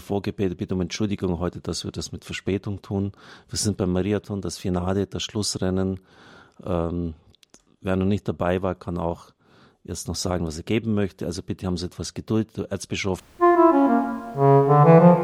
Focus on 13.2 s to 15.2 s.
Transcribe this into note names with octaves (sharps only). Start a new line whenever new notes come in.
F4
E4
C#4
A#3
C#3
D3
E3
F3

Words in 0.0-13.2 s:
vorgebetet, bitte um Entschuldigung heute, dass wir das mit Verspätung tun. Wir sind beim Marathon, das Finale, das Schlussrennen. Ähm, wer noch nicht dabei war, kann auch jetzt noch sagen, was er geben möchte. Also bitte haben Sie etwas Geduld. Der Erzbischof